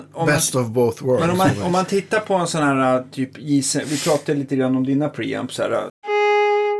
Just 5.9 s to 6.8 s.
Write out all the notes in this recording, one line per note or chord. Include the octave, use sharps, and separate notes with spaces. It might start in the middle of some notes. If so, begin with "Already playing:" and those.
G#4